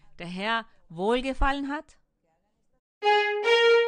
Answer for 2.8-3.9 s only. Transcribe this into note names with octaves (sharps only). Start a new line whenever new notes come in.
G#4
A#4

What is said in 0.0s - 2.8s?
der Herr wohlgefallen hat?